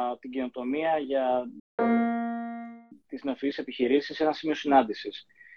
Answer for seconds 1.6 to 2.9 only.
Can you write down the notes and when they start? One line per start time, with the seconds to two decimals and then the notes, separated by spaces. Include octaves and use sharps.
1.79 A#3